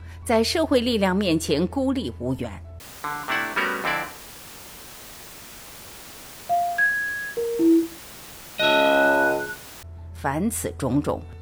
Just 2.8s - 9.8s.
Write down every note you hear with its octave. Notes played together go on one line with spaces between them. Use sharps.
D3
C3 A3 D4 E4 F#5
G3 A3 B3 C#4 F#4 A#4
F2 D3 C4 E4 D5
F5
G#6
A#4
E4
C#2 D#5 E5 A5 F#6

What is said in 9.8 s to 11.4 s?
凡此种种，